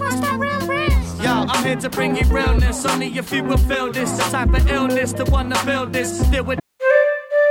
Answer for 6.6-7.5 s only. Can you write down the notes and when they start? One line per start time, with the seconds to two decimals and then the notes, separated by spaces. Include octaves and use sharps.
6.80 C5
6.90 D5
7.30 D5